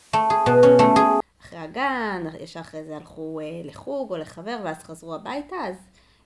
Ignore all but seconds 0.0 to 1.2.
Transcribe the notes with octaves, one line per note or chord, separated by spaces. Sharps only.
A3
G#4
B2
C#4
A3
G#4